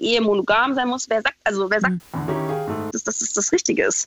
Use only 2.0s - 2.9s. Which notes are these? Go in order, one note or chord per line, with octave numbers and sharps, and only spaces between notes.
E2 A2 D3
D#3 C#4 D#4 E4 G4
G#4 F5 G5
G#2 A3